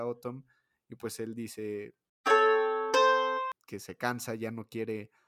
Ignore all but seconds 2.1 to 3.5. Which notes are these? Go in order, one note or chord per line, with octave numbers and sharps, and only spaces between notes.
C4 F4 A4 C#5
C5